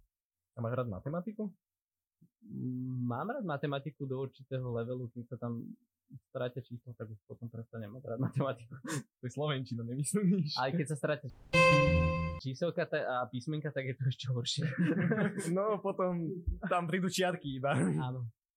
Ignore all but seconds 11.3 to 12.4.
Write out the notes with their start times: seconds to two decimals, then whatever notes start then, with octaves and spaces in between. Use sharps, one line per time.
11.53 E3 C5
11.71 D3
11.87 E2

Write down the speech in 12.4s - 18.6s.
číselka a písmenka, tak je to ešte horšie. no, potom tam prídu čiarky iba. Áno.